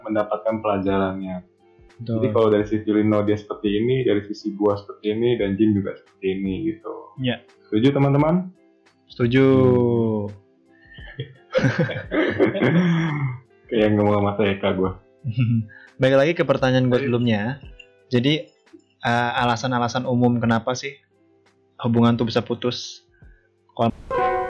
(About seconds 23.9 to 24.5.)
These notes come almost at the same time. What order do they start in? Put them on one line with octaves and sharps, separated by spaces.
C5 B4 F#4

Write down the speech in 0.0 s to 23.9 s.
mendapatkan pelajarannya. Jadi Betul. kalau dari sisi Lino dia seperti ini, dari sisi gua seperti ini, dan Jim juga seperti ini gitu. Iya. Setuju teman-teman? Setuju. Kayak ngomong sama TK gua. Balik lagi ke pertanyaan gue sebelumnya. Jadi eh, alasan-alasan umum kenapa sih hubungan tuh bisa putus? Kalau